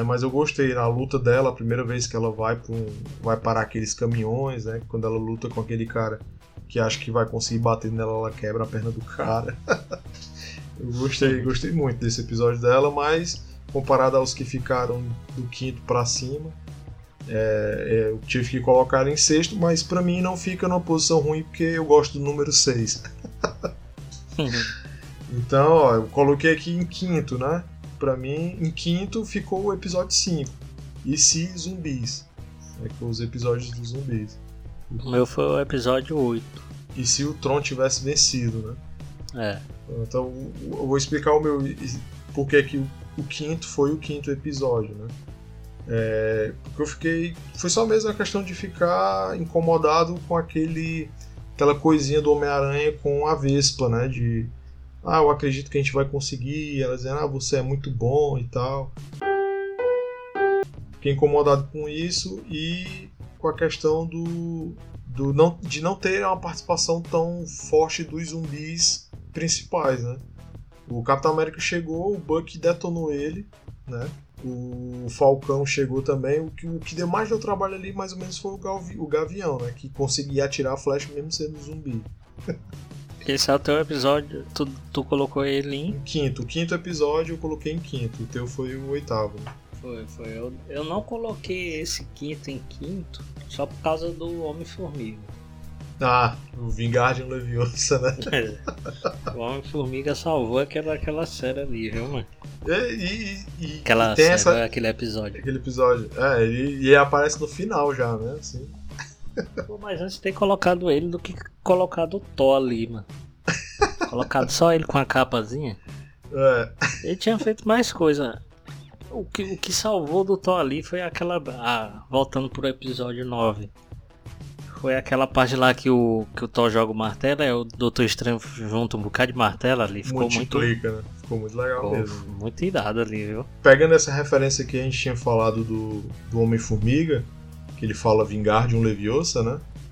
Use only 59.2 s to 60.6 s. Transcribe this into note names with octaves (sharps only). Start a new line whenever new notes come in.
G4
B4
G4